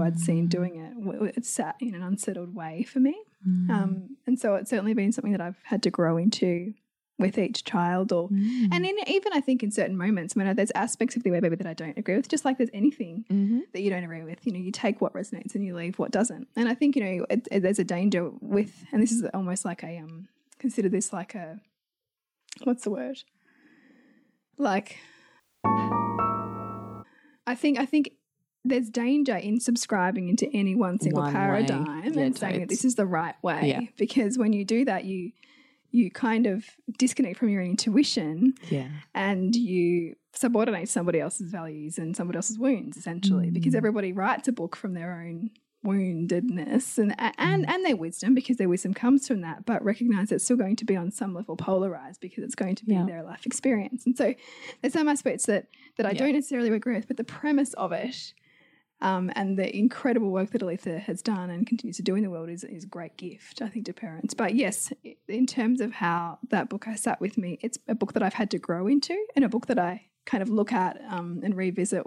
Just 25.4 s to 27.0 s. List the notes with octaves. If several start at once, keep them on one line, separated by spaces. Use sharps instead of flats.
A2 G3 A#3 C#4 A5 C#6
A#5 D6
C#6 E6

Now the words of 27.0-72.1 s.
I think I think there's danger in subscribing into any one single One paradigm Yeah, and saying that this is the right way Yeah. because when you do that you you kind of disconnect from your intuition yeah. and you subordinate somebody else's values and somebody else's wounds essentially because mm. everybody writes a book from their own woundedness and and and their wisdom because their wisdom comes from that but recognize it's still going to be on some level polarized because it's going to be Yeah. their life experience and so there's some aspects that that I Yeah. don't necessarily agree with but the premise of it um, and the incredible work that Aletha has done and continues to do in the world is, is a great gift, I think, to parents. But yes, in terms of how that book has sat with me, it's a book that I've had to grow into and a book that I kind of look at um, and revisit